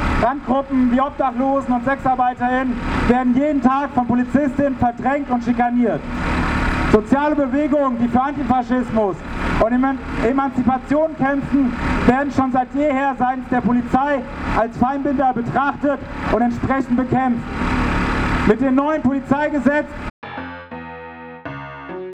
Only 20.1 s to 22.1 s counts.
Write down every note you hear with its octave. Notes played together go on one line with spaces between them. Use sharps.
F1
F2
E2
C#2
F#3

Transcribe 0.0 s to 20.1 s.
Randgruppen wie Obdachlosen und SexarbeiterInnen werden jeden Tag von Polizistinnen verdrängt und schikaniert. Soziale Bewegungen, die für Antifaschismus und Emanzipation kämpfen, werden schon seit jeher seitens der Polizei als Feindbinder betrachtet und entsprechend bekämpft. Mit dem neuen Polizeigesetz